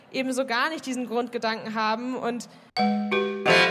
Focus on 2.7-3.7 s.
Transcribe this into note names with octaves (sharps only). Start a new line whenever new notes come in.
G#3 B4 F#5
F#4 G4 B4
B2 F3 G4 A4 E5